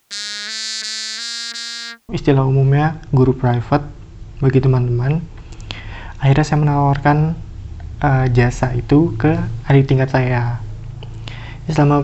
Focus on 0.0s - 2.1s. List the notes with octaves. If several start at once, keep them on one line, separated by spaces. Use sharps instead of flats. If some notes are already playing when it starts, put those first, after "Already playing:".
G#3
A3
A3
A#3
A#3